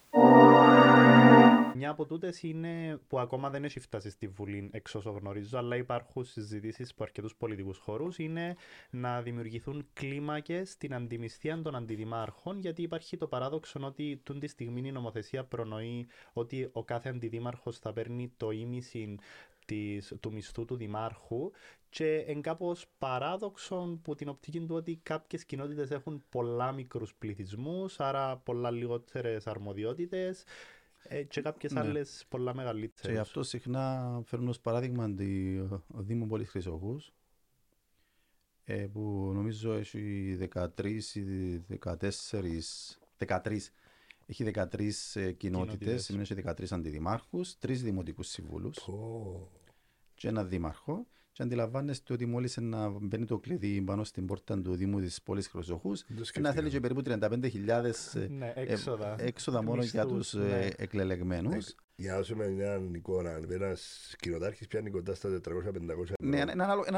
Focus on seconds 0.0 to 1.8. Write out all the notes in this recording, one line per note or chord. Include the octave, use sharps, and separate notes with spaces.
C3 A#3 B3 D4 A#5